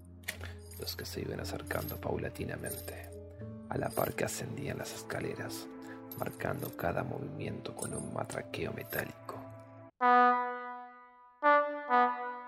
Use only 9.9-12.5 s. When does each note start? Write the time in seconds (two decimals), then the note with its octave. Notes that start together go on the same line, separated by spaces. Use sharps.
10.02 B3
11.44 D4
11.90 B3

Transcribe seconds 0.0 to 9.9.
los que se iban acercando paulatinamente, a la par que ascendían las escaleras, marcando cada movimiento con un matraqueo metálico.